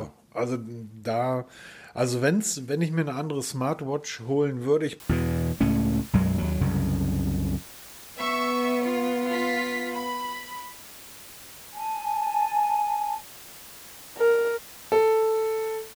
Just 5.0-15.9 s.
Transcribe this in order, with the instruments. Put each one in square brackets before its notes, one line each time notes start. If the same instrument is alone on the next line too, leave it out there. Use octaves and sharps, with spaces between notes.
[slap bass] E2 B2 E3
C#2 A2 A3 C#4
B1 F#2 F#3 G#3
D#2 F#3
C2 F#2 C#3
[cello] B3 [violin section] E5 C#6
[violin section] F4
F4 B6
B5
[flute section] G#5 A5
[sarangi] A#4
[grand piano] A4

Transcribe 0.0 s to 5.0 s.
genau. Also da, also wenn's, wenn ich mir eine andere Smartwatch holen würde, ich